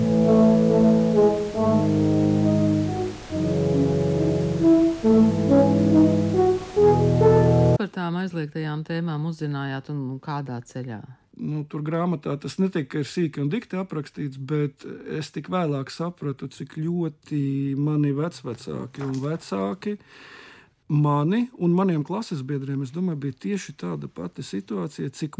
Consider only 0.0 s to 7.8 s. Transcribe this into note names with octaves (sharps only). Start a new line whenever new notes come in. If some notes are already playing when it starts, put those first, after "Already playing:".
Already playing: A2 E3
A3
A3
G#3
G#2 D#3 A3
D#4
F#4
F#2 C#3 E3 D#4
C#4
D#4
E4
G#2 E3 A3
C#4
D#4
F#4
E2 B2 G#4
A4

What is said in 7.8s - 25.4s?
par tām aizliegtajām tēmām uzzinājāt un kādā ceļā? Nu, tur grāmatā tas netika sīki un dikti aprakstīts, bet es tik vēlāk sapratu, cik ļoti mani vecvecāki un vecāki mani un maniem klases biedriem, es domāju, bija tieši tāda pati situācija, cik